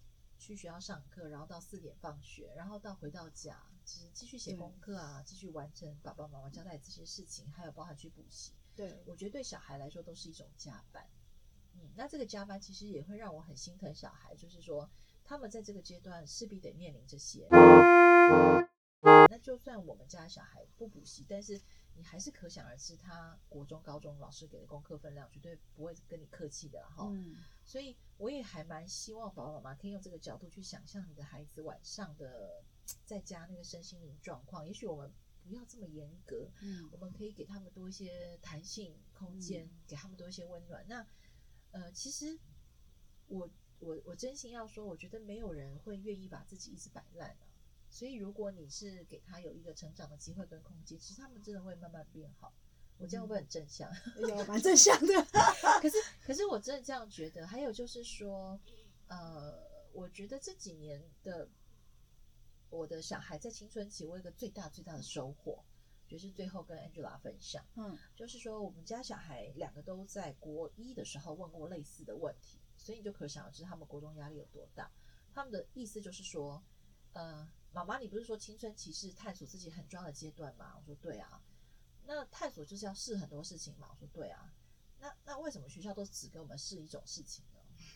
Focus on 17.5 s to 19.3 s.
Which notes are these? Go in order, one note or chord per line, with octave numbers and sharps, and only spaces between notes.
F2 D#3 F4
F2 D#3
D#3 G#4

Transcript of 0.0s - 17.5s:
去学校上课，然后到四点放学，然后到回到家，其实继续写功课啊，继续完成爸爸妈妈交代这些事情，还有包含去补习。对，我觉得对小孩来说都是一种加班。嗯，那这个加班其实也会让我很心疼小孩，就是说他们在这个阶段势必得面临这些。